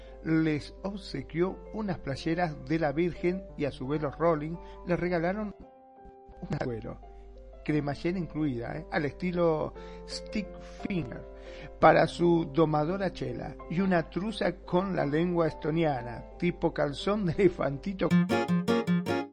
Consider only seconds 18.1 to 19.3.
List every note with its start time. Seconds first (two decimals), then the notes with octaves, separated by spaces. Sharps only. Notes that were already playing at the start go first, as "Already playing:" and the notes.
18.11 F3
18.29 A#3 C#4 F4 G#4
18.48 F3
18.68 A#3 C#4 F4 G#4
18.87 F3
19.06 A#3 C#4 F4 G#4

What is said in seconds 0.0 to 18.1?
les obsequió unas playeras de la Virgen y a su vez los Rolling le regalaron un cuero, cremallera incluida, ¿eh? al estilo Stick Finger, para su domadora chela y una truza con la lengua estoniana, tipo calzón de elefantito